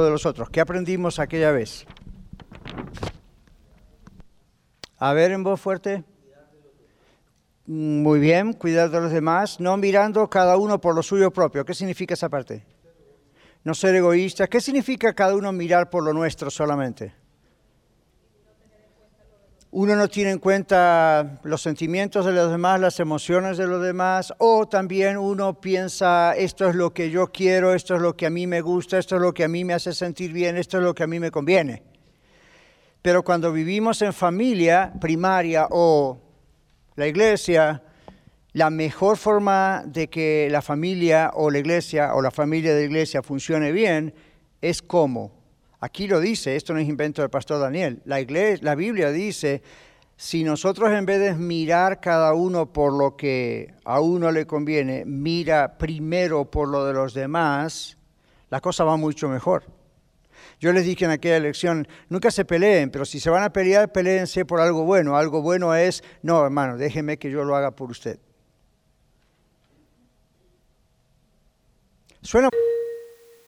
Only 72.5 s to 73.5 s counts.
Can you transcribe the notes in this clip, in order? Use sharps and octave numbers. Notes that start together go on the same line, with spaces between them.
A#4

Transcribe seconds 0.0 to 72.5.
de los otros. ¿Qué aprendimos aquella vez? A ver, en voz fuerte. Muy bien, cuidar de los demás. No mirando cada uno por lo suyo propio. ¿Qué significa esa parte? No ser egoísta. ¿Qué significa cada uno mirar por lo nuestro solamente? Uno no tiene en cuenta los sentimientos de los demás, las emociones de los demás, o también uno piensa, esto es lo que yo quiero, esto es lo que a mí me gusta, esto es lo que a mí me hace sentir bien, esto es lo que a mí me conviene. Pero cuando vivimos en familia primaria o la iglesia, la mejor forma de que la familia o la iglesia o la familia de la iglesia funcione bien es cómo Aquí lo dice, esto no es invento del pastor Daniel. La, iglesia, la Biblia dice, si nosotros en vez de mirar cada uno por lo que a uno le conviene, mira primero por lo de los demás, la cosa va mucho mejor. Yo les dije en aquella elección, nunca se peleen, pero si se van a pelear, peleense por algo bueno. Algo bueno es, no, hermano, déjeme que yo lo haga por usted. Suena